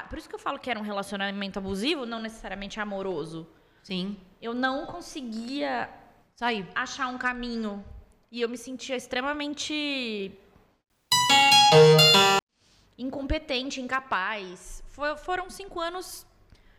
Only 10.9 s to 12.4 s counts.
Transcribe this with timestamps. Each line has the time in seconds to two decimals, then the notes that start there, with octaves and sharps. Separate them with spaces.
11.12 B5
11.30 C#4
11.52 G#5
11.72 D#3
11.99 F5
12.14 G3